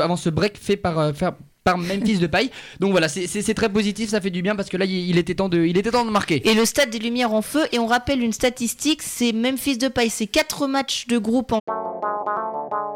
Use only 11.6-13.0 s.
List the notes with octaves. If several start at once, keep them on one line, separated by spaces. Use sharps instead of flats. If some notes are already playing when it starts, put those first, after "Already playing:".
F#2 A3
F3
F#2 G#3
F#2
G#3
F3 A3
D3
D3 G#3